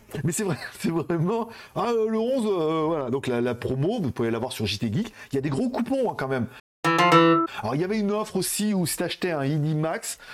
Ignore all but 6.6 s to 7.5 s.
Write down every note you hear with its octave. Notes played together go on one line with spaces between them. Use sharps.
E3
F3
E3